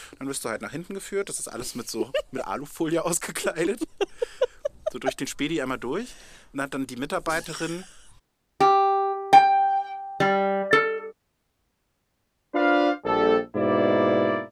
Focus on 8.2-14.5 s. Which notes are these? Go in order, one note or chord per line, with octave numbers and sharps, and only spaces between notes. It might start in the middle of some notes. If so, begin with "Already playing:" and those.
G4
G5
G3
A4
D4 F4 B4 C5 D5 F5
A#1 G3 A4
G#2 B2 A#3 E4 D5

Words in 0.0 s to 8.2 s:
Dann wirst du halt nach hinten geführt, das ist alles mit so, mit Alufolie ausgekleidet. So durch den Spedi einmal durch und hat dann die Mitarbeiterin